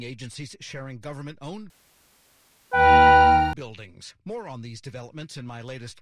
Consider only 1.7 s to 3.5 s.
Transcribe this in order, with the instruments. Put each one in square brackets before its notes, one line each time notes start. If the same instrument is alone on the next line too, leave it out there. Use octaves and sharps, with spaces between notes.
[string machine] D#2 A#5 F6 [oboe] B4 [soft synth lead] G5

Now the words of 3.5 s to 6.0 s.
buildings. More on these developments in my latest